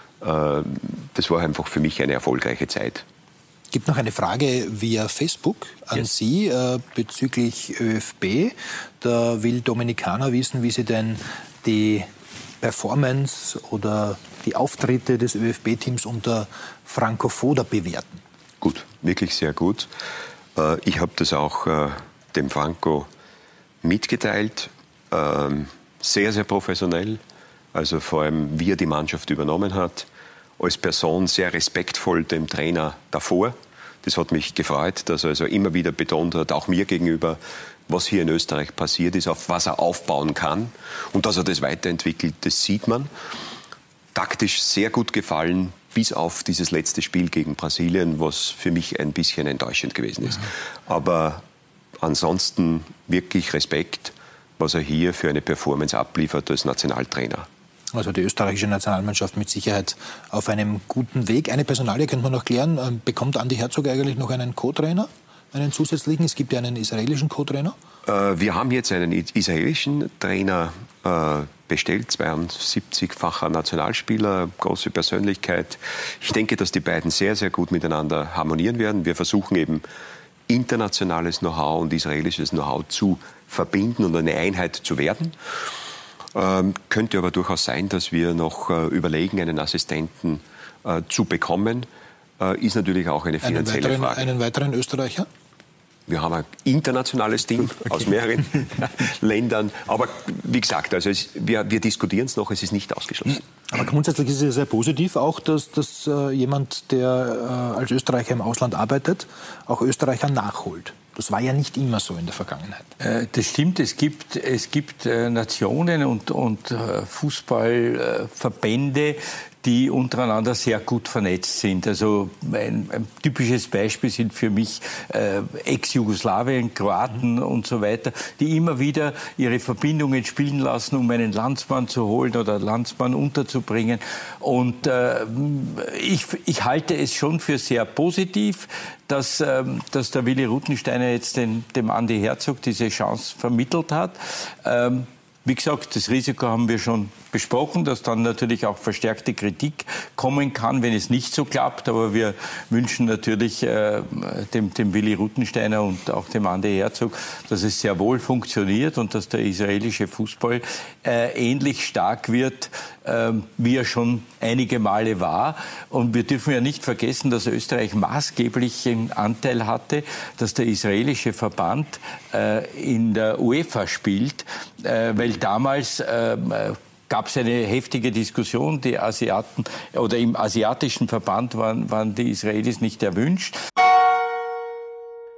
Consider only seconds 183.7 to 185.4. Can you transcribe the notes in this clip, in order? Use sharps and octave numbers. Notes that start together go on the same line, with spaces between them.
A#4 F#5 C#6